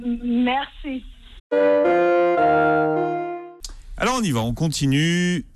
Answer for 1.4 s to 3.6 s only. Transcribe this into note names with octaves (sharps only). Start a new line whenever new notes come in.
D4 B4
C4 F4
D#3 F5
F4